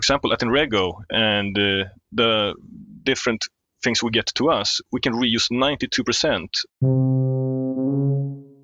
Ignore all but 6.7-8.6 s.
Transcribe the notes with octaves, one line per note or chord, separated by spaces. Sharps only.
C3
C3
C#3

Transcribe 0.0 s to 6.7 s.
example, at Inrego and uh, the different things we get to us, we can reuse 92%